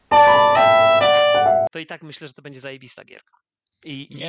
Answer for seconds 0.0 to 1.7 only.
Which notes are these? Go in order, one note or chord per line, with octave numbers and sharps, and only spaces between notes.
D5 A5
B5
A5
E5 G5
D5 F#5
F#5
E5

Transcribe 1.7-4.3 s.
to i tak myślę, że to będzie zajebista gierka. I, nie,